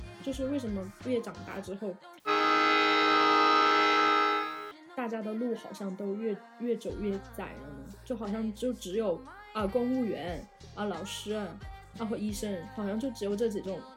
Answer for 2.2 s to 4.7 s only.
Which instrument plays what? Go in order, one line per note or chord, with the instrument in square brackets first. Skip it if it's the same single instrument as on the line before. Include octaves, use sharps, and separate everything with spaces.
[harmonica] D#3 G#4 E6